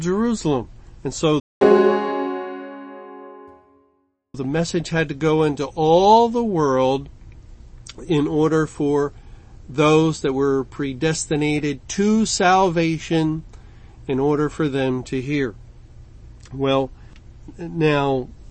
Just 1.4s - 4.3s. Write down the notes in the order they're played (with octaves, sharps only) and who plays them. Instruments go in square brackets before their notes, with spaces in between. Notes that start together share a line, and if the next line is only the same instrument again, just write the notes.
[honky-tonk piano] G#3 C#4 F#4 G#4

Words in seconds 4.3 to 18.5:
the message had to go into all the world in order for those that were predestinated to salvation in order for them to hear. Well, now